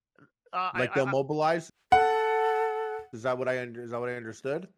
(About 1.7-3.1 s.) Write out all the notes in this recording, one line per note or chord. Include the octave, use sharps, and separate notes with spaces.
A4 F#5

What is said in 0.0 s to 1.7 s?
Uh, like I- they'll I- mobilize.